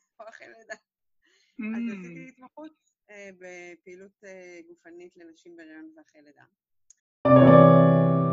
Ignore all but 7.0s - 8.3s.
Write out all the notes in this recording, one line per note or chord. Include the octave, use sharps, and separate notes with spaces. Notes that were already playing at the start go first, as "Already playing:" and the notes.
C3 D5
C#5
E3
D5